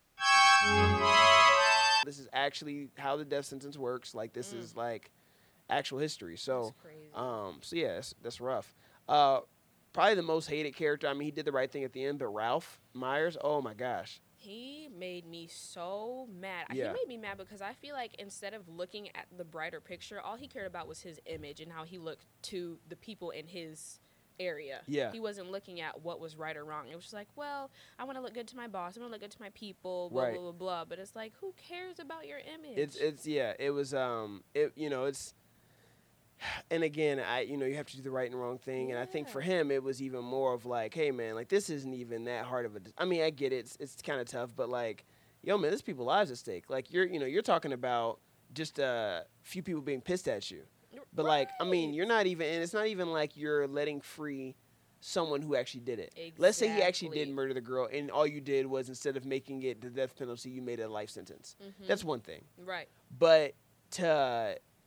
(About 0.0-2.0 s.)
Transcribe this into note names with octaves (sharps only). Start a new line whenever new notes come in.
G5 C#6 E6 G6 G#6
F#2 G#3 G#4
C#5 E5 B5 C6 D#6
A5 G6